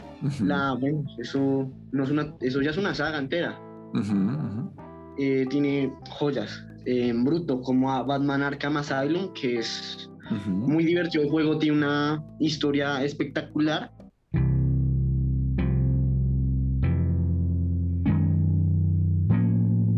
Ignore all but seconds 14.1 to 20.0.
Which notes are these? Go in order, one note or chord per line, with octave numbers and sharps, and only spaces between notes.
C2 C3 E3
C2 C3 F3
F2 C3 E3
F#2 D#3 G#3 C#4
A2 F3 A#3 C#4